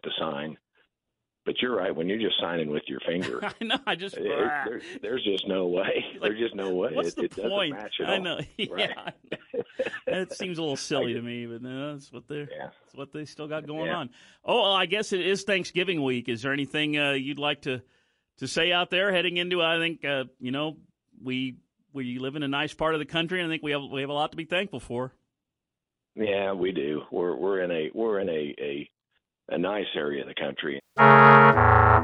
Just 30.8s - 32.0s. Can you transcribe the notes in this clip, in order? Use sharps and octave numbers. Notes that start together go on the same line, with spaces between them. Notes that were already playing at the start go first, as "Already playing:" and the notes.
C#3 A3 G#4 A#4
E2 A2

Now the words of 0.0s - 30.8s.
to sign. But you're right. When you're just signing with your finger, I know. I just it- there, there's just no way. there's just no way. What's it, the it point? I know. Yeah, it seems a little silly to me, but no, that's what they're. That's what they still got going Yeah. on. Oh, well, I guess it is Thanksgiving week. Is there anything uh, you'd like to to say out there heading into? I think uh, you know we we live in a nice part of the country, and I think we have we have a lot to be thankful for. Yeah, we do. We're we're in a we're in a a, a nice area of the country